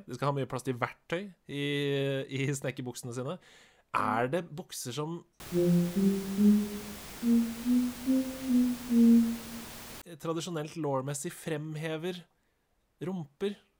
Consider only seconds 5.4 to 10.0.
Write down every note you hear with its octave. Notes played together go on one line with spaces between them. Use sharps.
F3
G3
G#3
A#3
B3
C4
B3
A#3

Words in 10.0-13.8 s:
tradisjonelt lawmessig fremhever rumper?